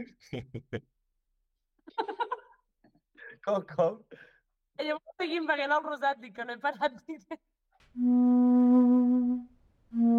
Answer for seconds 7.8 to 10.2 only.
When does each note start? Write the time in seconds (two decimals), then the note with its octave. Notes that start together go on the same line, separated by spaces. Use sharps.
7.96 B3
9.92 A#3